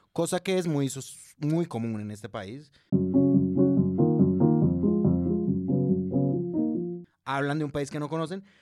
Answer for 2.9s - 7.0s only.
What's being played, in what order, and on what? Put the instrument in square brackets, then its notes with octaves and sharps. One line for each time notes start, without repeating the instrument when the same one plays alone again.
[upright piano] F#2
C#3 F#3 C#4 F#4
F#2
C#3 F#3 C#4 F#4
F#2
D#3 A#3 F4
F#2
D#3 A#3 F4
F2
F3 G#3
F2
F3 G#3
F#2
C#3 F#3 B3
F#2
C#3 F#3 B3
F3
A#3 D#4
F3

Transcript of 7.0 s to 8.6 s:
Hablan de un país que no conocen,